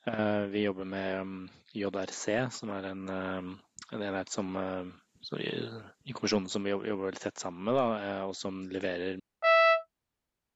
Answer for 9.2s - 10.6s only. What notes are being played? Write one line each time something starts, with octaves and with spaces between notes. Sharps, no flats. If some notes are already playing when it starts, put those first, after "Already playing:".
E5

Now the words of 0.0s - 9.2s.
Vi jobber med um, JRC, som er en en enhet som, eh, som i, kommisjonen som vi jobber, veldig tett sammen med, da, eh, og som leverer